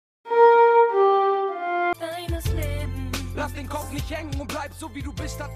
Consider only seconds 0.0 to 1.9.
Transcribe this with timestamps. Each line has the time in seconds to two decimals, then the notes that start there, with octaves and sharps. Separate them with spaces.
0.28 A#4
0.91 G4
1.54 F4